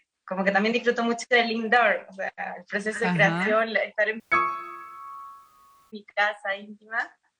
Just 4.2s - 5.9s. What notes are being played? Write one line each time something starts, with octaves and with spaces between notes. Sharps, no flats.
C#6 D#6 E6 G#6 C#7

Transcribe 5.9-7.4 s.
mi casa íntima.